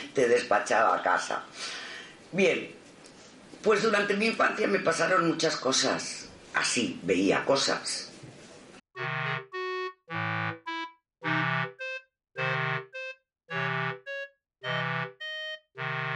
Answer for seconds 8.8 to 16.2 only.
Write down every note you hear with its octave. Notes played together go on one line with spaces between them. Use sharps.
C3 D#3 F#4
G#4
F#4
A2 E3
E4
C3 E3 D#4
C5
C3 D#3 C5
C5
C3 E3 C#5
C#5
C3 E3 D#5
D#5
C3 D#3